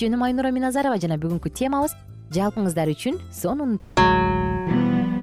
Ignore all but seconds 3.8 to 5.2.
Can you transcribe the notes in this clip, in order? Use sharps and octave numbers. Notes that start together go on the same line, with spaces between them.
A1 D2 F#3 G#3
B2 E3 F3 G3 B3